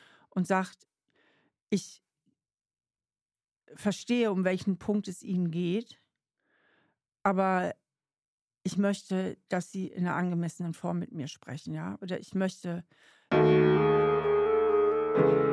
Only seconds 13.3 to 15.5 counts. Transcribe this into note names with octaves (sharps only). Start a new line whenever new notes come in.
D#2 D#3 A3 F#4
G#4
G#4
A4
G#4
A4
E2 C#3 E3 G#3 B3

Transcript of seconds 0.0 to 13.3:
und sagt, ich verstehe, um welchen Punkt es Ihnen geht, aber ich möchte, dass Sie in einer angemessenen Form mit mir sprechen, ja, oder ich möchte,